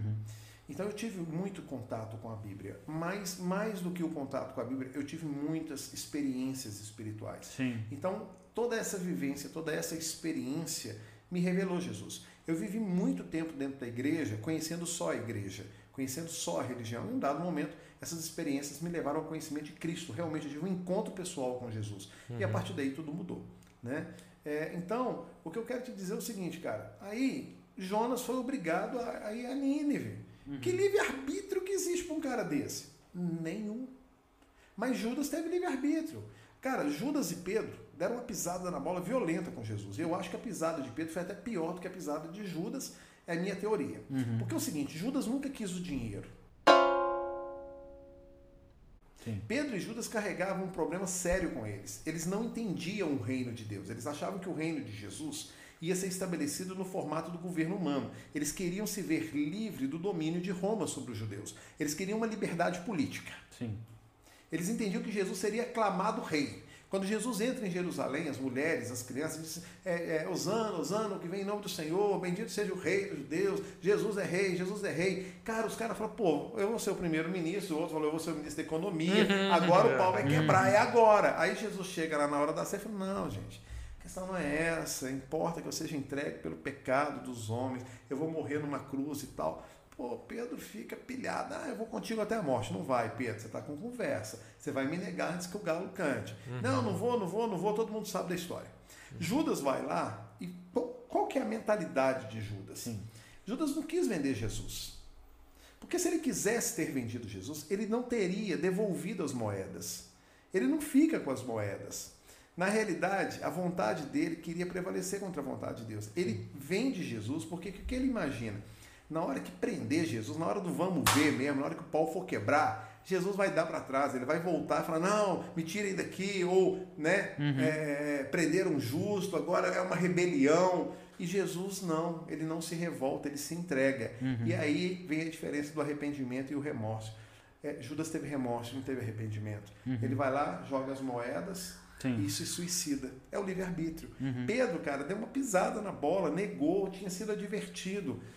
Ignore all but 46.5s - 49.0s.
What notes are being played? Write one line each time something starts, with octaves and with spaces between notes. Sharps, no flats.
C#4 F4 C5 E5 B5